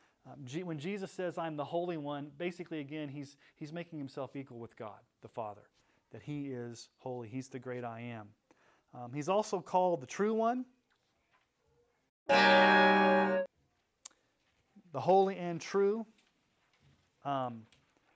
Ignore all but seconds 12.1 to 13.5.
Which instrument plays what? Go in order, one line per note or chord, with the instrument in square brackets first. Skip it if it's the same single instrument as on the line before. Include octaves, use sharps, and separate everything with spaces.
[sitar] C3 A#3 [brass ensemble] G3 D#4 F#4 [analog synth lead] C#5 [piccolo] G#5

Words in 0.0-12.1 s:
Um, when Jesus says, I'm the Holy One, basically, again, he's, he's making himself equal with God, the Father, that he is holy. He's the great I am. Um, he's also called the True One,